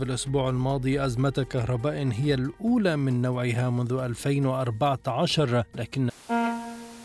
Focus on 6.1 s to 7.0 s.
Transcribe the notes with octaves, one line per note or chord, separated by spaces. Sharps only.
A#3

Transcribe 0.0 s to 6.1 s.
الأسبوع الماضي أزمة كهرباء هي الأولى من نوعها منذ 2014 لكن